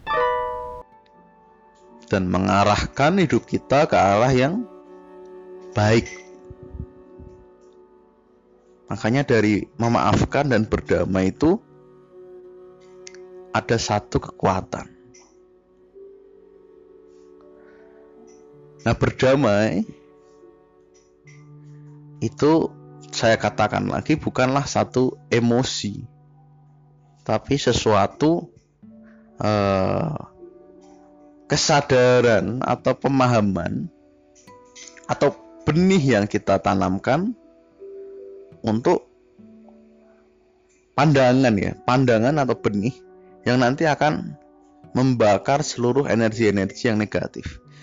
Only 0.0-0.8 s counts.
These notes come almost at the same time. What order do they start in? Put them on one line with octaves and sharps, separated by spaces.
A5 D6 D#5 B4 B5